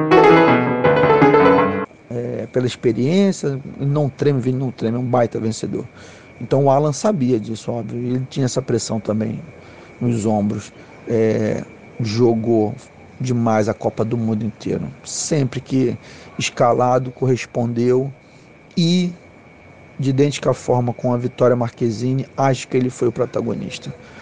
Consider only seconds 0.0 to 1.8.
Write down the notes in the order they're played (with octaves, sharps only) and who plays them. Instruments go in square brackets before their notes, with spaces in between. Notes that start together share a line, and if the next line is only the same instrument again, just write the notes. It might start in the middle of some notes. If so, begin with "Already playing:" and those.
Already playing: [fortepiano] D#3
E3 F#4
A4
G#4
E3
B4
B2
B2
D2 B4
B4
D2
A4
D3 G#4
A4
F#2
B4
G2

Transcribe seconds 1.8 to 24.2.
é, pela experiência, não treme, Vini não treme, é um baita vencedor. Então o Alan sabia disso, óbvio, ele tinha essa pressão também nos ombros. É, jogou demais a Copa do Mundo inteiro. Sempre que escalado, correspondeu e de idêntica forma com a Vitória Marquezine, acho que ele foi o protagonista.